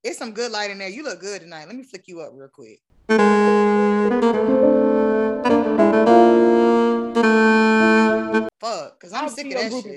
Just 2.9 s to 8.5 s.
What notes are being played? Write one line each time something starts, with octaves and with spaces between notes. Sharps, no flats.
A3
G#3 A#4
A#4
B4
A#4
B3
A#3
A3 B4
C4 C5
D4 D5
B3
A#3 D4 D5
A3
G#3 E4 E5
A3
A#3 F4 F5
A#3
A3
E4 E5
E4 E5
A3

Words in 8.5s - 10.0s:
Fuck, cause I'm I'll sick of that groupie, shit.